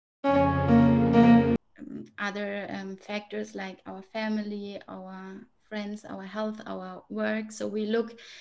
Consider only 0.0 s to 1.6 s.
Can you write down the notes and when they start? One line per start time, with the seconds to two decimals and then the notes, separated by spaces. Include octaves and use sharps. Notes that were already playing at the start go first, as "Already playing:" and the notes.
0.24 F2 C#3 F3 C#4
0.69 A#3
1.14 A#3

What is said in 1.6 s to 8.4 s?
um, other um, factors like our family, our friends, our health, our work. So we look